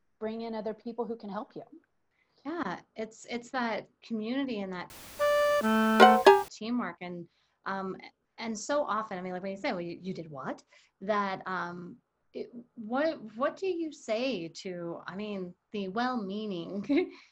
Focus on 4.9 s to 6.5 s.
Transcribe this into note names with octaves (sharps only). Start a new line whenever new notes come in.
D5
A3
A#4 C5 F#5
G4 G#5 A#5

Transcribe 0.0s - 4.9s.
bring in other people who can help you yeah it's it's that community and that